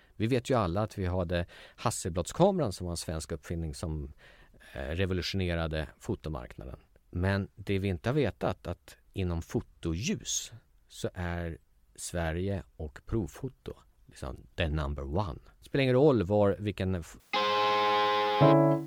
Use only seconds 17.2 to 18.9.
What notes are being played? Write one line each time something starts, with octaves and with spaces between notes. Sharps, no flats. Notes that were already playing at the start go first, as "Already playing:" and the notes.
G#4 C5
D3 C#4 E4